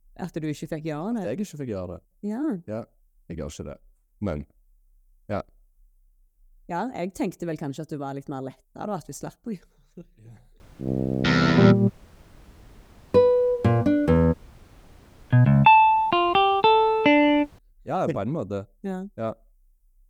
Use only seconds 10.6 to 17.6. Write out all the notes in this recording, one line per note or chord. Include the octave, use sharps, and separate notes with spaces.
C2
E2
A#2 G3
B4
A#2
D4
E2
B2
C#2
A5
F4
G4
A4
D4